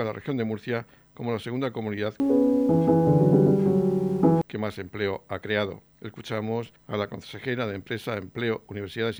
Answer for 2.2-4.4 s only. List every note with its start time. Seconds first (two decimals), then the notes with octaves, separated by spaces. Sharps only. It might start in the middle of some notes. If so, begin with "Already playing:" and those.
Already playing: C#4
2.29 B3
2.69 E3
2.87 E3
3.07 D3
3.20 F#3
3.33 G3
3.46 G3
3.65 F#3
4.23 E3